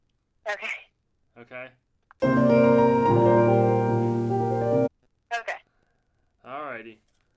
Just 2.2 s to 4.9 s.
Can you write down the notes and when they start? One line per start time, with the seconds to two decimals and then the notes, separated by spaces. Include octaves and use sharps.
2.22 C3 A#3 C5
2.37 D5
2.50 A#4
2.64 A#5
2.78 A#5
3.05 A#2 G3 A#3 A#5
3.16 D5
3.26 C5
3.37 A#4
3.47 G4
3.88 A#2 A#3
4.30 G4
4.40 A#4
4.51 C5
4.61 D5
4.72 C3 A#4